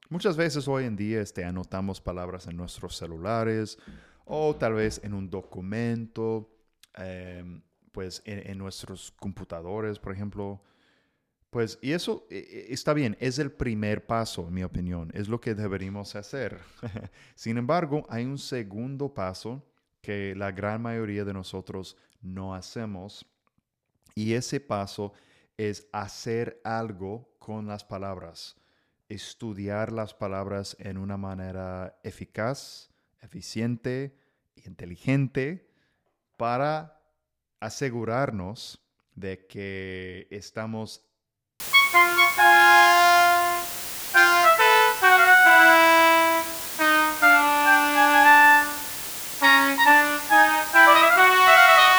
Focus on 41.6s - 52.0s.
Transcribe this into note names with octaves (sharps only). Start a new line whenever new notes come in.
C#6
F4 C6
C#6
F4 G#5
F4 G5
E5
A4 B4
F#4 G5
F#5
F5
F#5
E4
D#4
D4 F5
G5
G#5
G#5
A5
C#4 A#5
A#5
D4 A5
D#4 G#5
E4 G5
D5
D#5
E5
F5
F#4 F#5
E5
F5
E5
D#5